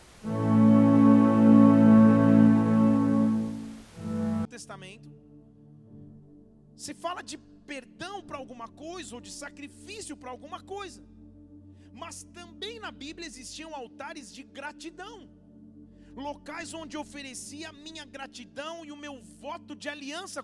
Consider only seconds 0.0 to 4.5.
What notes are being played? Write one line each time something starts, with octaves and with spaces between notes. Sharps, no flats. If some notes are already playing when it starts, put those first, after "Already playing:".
A2 E3 A3 C#4
G2 E3 A3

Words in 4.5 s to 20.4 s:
Testamento, se fala de perdão para alguma coisa ou de sacrifício para alguma coisa. Mas também na Bíblia existiam altares de gratidão, locais onde oferecia a minha gratidão e o meu voto de aliança